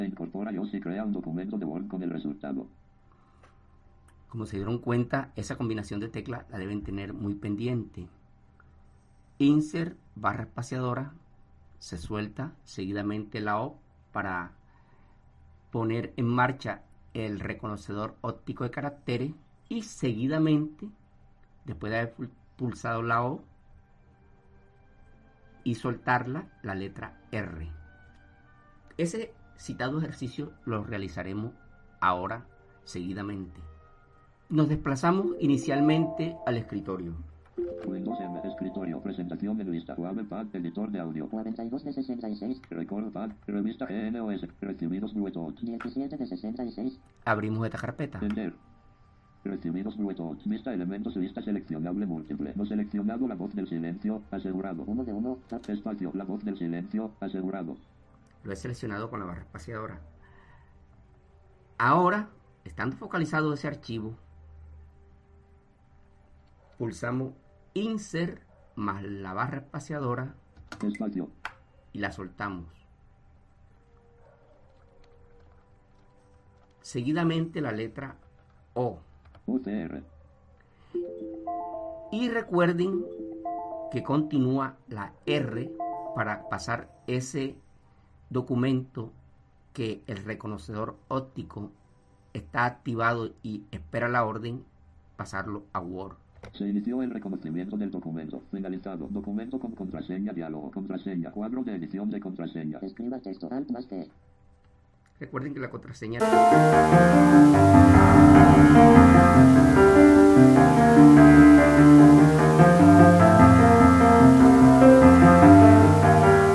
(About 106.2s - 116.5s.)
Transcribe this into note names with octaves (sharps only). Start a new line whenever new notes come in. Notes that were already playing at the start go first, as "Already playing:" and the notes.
Already playing: A3 A#4
F4
D#3
D#2
F3
D4
D3
G2
F2
F1
D3
D#2
D3
A#3
F2
F3
C3
D2
G3
D4
G3
C3
D#2
A#3
D3
D2
D3
D4
D3
D#2
D#3
D#2
F3
G2
F3
A2
F2
A#3
F2
A#3
C3
C2
C3
C4
F2
F3
G2
A3
D#3
D#2
G3